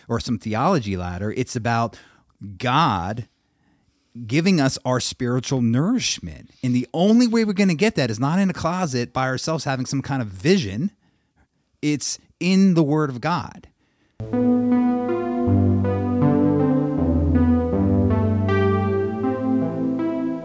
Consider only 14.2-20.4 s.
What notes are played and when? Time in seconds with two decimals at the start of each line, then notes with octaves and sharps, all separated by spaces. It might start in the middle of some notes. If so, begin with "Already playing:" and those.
Already playing: A2
14.33 B3
14.72 B3
15.08 F4
15.47 G2
15.84 B3
16.22 D3
16.59 C4
16.97 E2
17.35 B3
17.73 G2
18.10 A3
18.48 G4
18.85 A2
19.23 C4
19.62 E3
19.99 E4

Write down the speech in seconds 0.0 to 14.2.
or some theology ladder it's about God giving us our spiritual nourishment. And the only way we're going to get that is not in a closet by ourselves having some kind of vision it's in the word of God.